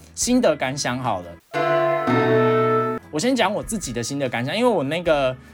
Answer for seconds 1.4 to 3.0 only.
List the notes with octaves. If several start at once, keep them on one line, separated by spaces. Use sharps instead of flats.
D3 B3 F4 E5
B2 A3 D#4 A4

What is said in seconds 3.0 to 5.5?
我先讲我自己的心得感想，因为我那个